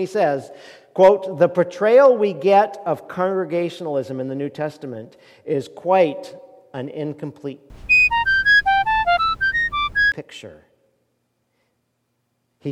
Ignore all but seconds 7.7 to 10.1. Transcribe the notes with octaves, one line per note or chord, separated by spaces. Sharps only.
D#7
A#5
G6
G#6
G5
A5
F5
E6
G6
A#6
D6
G#6